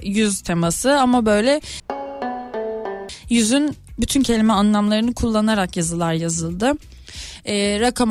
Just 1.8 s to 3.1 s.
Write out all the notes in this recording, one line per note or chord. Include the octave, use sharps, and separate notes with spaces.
C#4
B3
A3
G3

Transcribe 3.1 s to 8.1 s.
yüzün bütün kelime anlamlarını kullanarak yazılar yazıldı. E, rakam